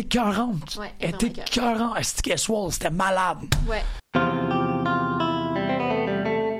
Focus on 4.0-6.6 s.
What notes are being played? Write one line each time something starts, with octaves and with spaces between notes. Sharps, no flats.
E2 C3 F3 F4
G4
F4
E4
G3
C4
B3
A3
G3
A3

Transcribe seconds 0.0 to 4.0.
était 40. Ouais, elle était vraiment 40. Elle était swole. C'était malade. Ouais,